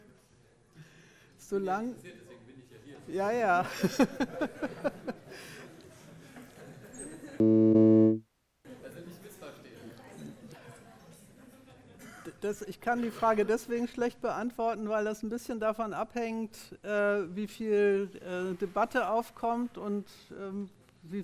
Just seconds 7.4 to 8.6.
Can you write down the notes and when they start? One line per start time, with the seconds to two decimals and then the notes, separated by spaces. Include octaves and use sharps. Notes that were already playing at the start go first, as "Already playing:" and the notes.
Already playing: A2
7.74 A2